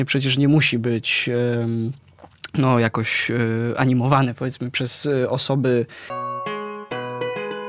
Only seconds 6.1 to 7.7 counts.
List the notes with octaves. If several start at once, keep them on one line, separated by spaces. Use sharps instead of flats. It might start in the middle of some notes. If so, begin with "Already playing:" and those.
Already playing: B2 C#5
G#3
B2 B4
B4
G#3
B4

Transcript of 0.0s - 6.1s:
przecież nie musi być no, jakoś y, animowane, powiedzmy, przez y, osoby